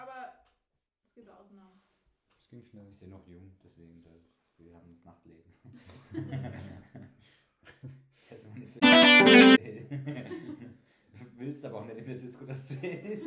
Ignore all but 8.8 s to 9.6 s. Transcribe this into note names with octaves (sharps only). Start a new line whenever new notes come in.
B3 D4
E4
D4
G3
A3 C4
B3
C4